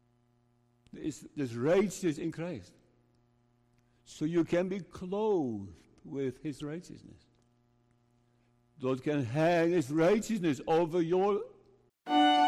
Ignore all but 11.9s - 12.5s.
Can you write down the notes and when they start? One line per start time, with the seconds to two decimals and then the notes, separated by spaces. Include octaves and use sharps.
12.08 D4 F#5